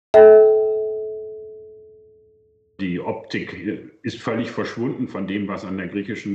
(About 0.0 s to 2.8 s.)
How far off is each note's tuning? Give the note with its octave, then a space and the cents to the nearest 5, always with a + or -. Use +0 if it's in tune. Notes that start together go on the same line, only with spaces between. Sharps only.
A4 -30 E5 -30 G5 -10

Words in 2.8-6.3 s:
die Optik ist völlig verschwunden von dem, was an der griechischen